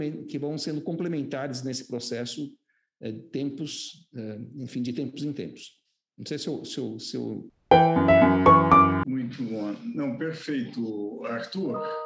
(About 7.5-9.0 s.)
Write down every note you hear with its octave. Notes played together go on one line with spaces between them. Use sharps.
E3 G5
F#2
E5
F#2
E3 C#6
F#2 D6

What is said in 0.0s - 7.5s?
que vão sendo complementares nesse processo tempos, é, enfim, de tempos em tempos. Não sei se eu, se eu, se eu...